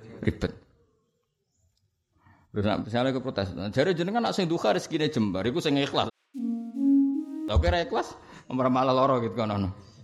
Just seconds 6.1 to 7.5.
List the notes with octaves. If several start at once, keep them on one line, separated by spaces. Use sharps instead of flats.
C#4
A#3
C#4
D#4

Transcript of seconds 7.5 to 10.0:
Oke ra ikhlas, ora malah lara gitu kan ono.